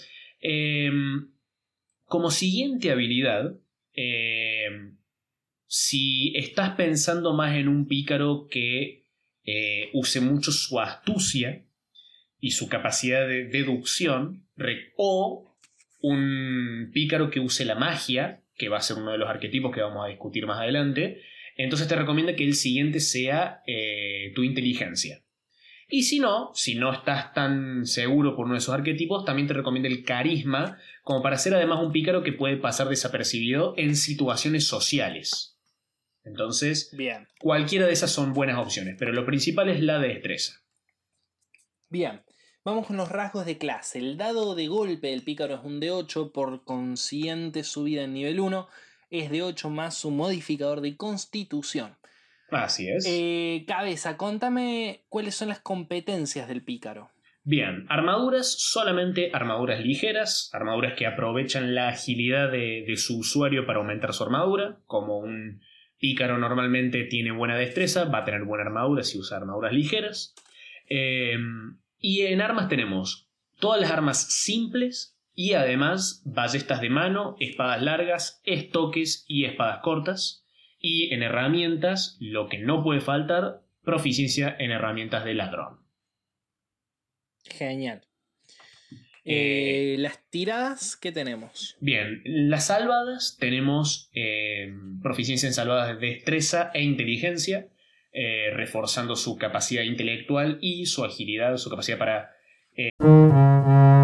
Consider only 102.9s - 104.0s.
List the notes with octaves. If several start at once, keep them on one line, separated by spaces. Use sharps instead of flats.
D#3
C#3
C#3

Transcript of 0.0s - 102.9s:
Eh, como siguiente habilidad, eh, si estás pensando más en un pícaro que eh, use mucho su astucia y su capacidad de deducción, o un pícaro que use la magia, que va a ser uno de los arquetipos que vamos a discutir más adelante, entonces te recomienda que el siguiente sea eh, tu inteligencia. Y si no, si no estás tan seguro por uno de esos arquetipos, también te recomienda el carisma, como para ser además un pícaro que puede pasar desapercibido en situaciones sociales. Entonces, Bien. cualquiera de esas son buenas opciones, pero lo principal es la destreza. Bien, vamos con los rasgos de clase. El dado de golpe del pícaro es un de 8, por consiguiente su vida en nivel 1 es de 8 más su modificador de constitución. Así es. Eh, cabeza, contame cuáles son las competencias del pícaro. Bien, armaduras, solamente armaduras ligeras, armaduras que aprovechan la agilidad de, su usuario para aumentar su armadura, como un pícaro normalmente tiene buena destreza, va a tener buena armadura si usa armaduras ligeras. Em, y en armas tenemos todas las armas simples y además ballestas de mano, espadas largas, estoques y espadas cortas. Y en herramientas, lo que no puede faltar, proficiencia en herramientas de ladrón. Genial. Eh, las tiradas, ¿qué tenemos? Bien, las salvadas tenemos eh, proficiencia en salvadas de destreza e inteligencia, eh, reforzando su capacidad intelectual y su agilidad, su capacidad para